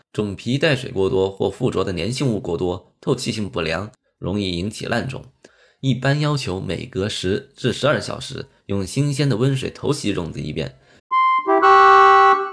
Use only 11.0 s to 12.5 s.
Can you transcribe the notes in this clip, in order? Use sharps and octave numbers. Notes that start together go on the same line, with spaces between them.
C6
E4 G4
G4 C#6 E6 F#6